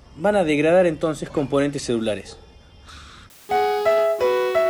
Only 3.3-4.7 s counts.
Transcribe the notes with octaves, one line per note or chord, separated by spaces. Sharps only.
G#4 F#5
E5
F#4 B4
E5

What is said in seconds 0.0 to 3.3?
Van a degradar entonces componentes celulares.